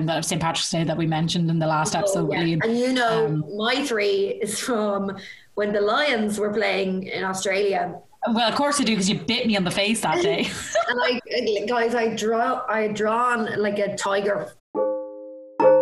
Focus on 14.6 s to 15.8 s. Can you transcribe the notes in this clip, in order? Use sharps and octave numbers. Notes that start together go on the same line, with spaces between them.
D#4 G#4 C5
D#4 G#4 C5 A#5